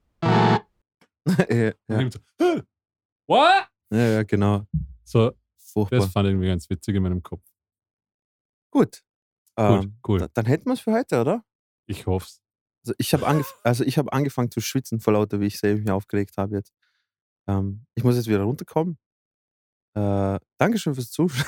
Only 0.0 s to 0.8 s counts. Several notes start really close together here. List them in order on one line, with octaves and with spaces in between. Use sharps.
E3 A#2 F#3 A3 G#3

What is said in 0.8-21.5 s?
ja, ja. so, "Hä? What? ja, ja, genau. So, Furchtbar. das fand ich irgendwie ganz witzig in meinem Kopf. Gut. Gut, Ähm, cool. da- Dann hätten wir es für heute, oder? Ich hoffe es. Also ich habe angef also ich hab angefangen zu schwitzen vor lauter, wie ich selber mich aufgeregt habe jetzt. Ähm, ich muss jetzt wieder runterkommen. Äh, Dankeschön fürs Zuh